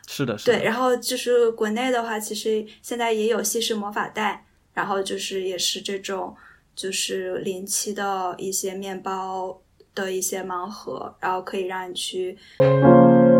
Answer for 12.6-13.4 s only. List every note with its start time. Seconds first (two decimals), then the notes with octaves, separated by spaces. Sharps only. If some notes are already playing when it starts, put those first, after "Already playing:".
Already playing: C#3 C5
12.82 F3 A#3 C#4